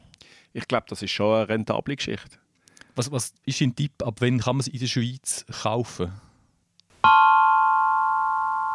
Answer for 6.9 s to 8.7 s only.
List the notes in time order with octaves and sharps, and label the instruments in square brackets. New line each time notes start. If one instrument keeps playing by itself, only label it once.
[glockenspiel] A5 C6 C#6 F6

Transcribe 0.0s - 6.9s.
ich glaube, das ist schon eine rentable Geschichte. Was, was ist dein Tipp, ab wann kann man es in der Schweiz kaufen?